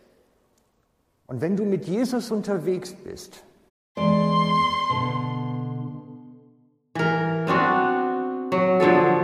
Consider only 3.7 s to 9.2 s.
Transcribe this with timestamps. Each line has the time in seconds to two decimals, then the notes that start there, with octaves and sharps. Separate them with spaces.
3.97 E2 G#3 D5 C6
4.90 B2 D3
6.95 E3 A#4
7.47 B3 C4 D4 F#4
8.52 F#3
8.80 D3 F3 B3 A4